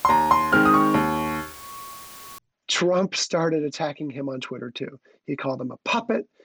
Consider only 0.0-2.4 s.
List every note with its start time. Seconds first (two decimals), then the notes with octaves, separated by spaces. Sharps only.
0.05 C6
0.09 D#2 A#5
0.31 C6
0.52 D#3 G#3 C4 F6
0.65 D#6
0.74 C#6
0.94 D#2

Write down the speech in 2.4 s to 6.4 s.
Trump started attacking him on Twitter too. He called him a puppet.